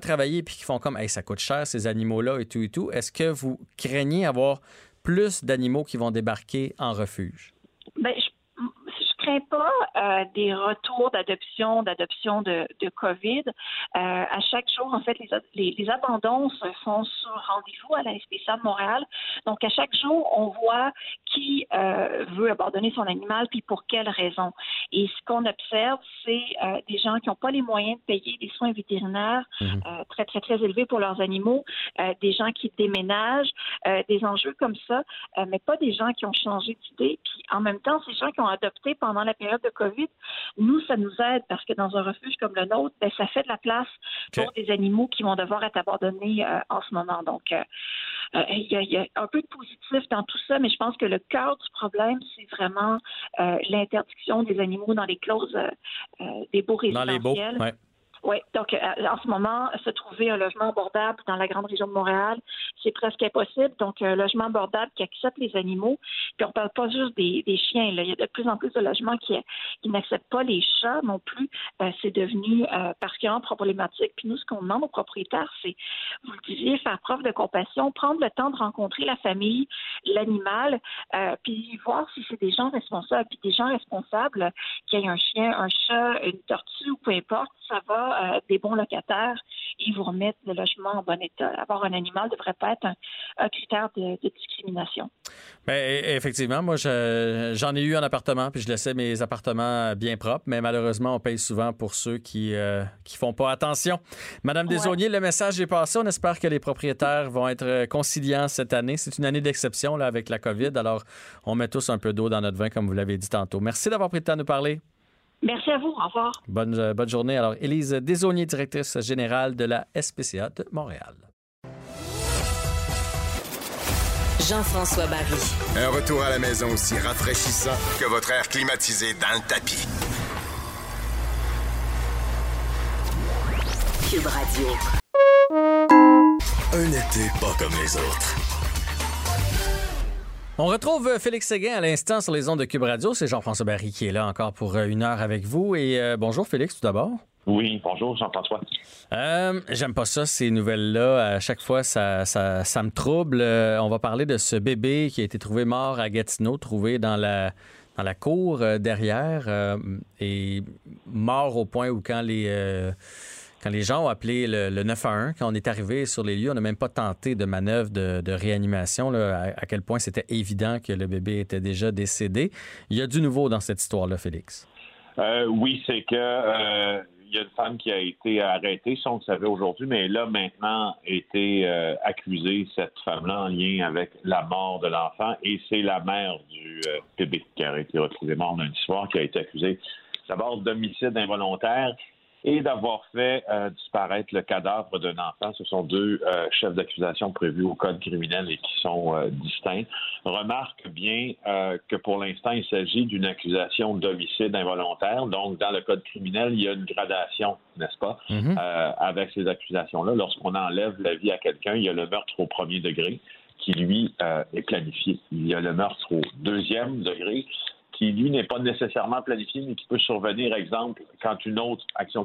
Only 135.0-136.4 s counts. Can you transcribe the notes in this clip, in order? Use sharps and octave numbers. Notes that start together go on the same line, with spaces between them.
C#5
D#4
C4 D#4 B5